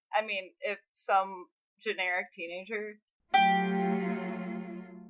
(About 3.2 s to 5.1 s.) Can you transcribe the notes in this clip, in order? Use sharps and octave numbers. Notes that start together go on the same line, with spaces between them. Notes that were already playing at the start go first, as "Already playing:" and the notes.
F#3 A3 F4 G4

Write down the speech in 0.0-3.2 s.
I mean, if some generic teenager